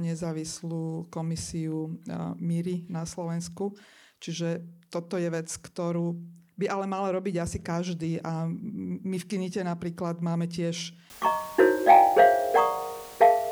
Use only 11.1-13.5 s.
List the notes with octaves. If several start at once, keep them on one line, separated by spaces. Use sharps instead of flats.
D#5 A#5 C#6 D6
D#4 E4 F#4 A#4 C5 C#5
D5 D#5 F5 G5 G#5 A#5
G#4 A#4 C5 C#5 E5 F5
A#4 D5 F#5 A#5 C#6 D#6
G#4 A#4 E5 F5 A5